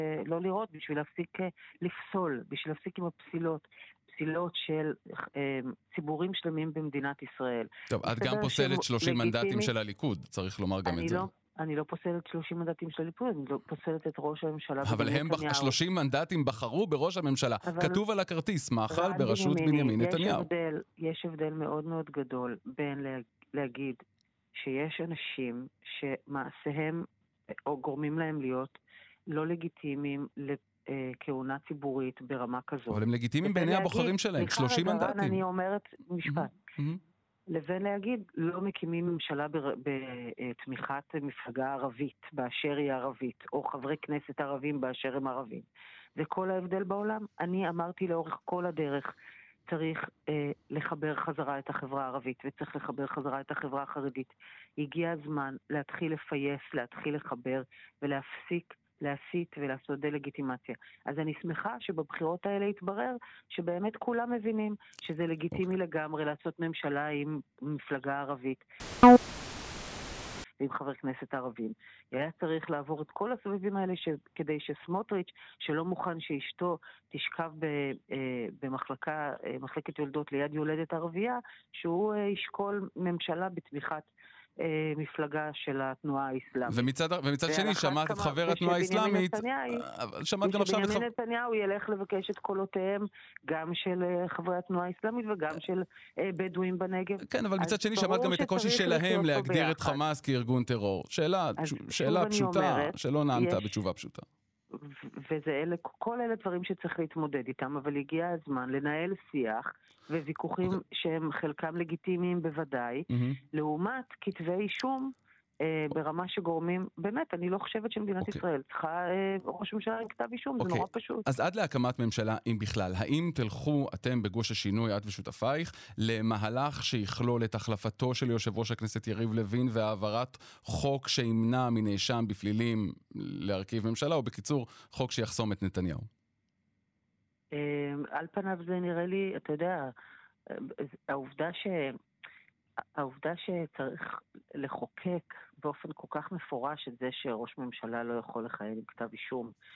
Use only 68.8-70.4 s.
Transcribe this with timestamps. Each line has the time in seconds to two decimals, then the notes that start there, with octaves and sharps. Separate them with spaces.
69.03 B3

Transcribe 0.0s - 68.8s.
לא לראות, בשביל להפסיק אה, לפסול, בשביל להפסיק עם הפסילות. פסילות של אה, ציבורים שלמים במדינת ישראל. טוב, את גם פוסלת שהוא 30 מנדטים לגיטימי. של הליכוד, צריך לומר גם את זה. אני לא פוסלת 30 מנדטים של הליכוד, אני לא פוסלת את ראש הממשלה אבל הם, נתניהו. 30 מנדטים בחרו בראש הממשלה. כתוב על הכרטיס, מאכל בראשות בנימין נתניהו. יש הבדל, מאוד מאוד גדול בין לה, להגיד שיש אנשים שמעשיהם או גורמים להם להיות לא לגיטימיים לכהונה ציבורית ברמה כזאת. אבל הם לגיטימיים בעיני הבוחרים שלהם, סליחה 30 רגע, רן, מנדטים. אני אומרת משפט. לבין להגיד, לא מקימים ממשלה בתמיכת מפלגה ערבית באשר היא ערבית, או חברי כנסת ערבים באשר הם ערבים. זה כל ההבדל בעולם. אני אמרתי לאורך כל הדרך, צריך אה, לחבר חזרה את החברה הערבית וצריך לחבר חזרה את החברה החרדית. הגיע הזמן להתחיל לפייס, להתחיל לחבר ולהפסיק להסית ולעשות דה-לגיטימציה. אז אני שמחה שבבחירות האלה התברר שבאמת כולם מבינים שזה לגיטימי okay. לגמרי לעשות ממשלה עם מפלגה ערבית